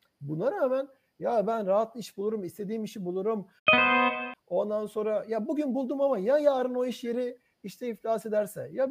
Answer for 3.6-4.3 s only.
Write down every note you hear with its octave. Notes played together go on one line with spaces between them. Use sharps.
B3 C5 D#5